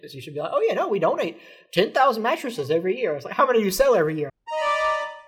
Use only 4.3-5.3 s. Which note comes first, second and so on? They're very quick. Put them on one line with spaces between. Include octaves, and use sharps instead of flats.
A#5 D#5 B5 D5 D6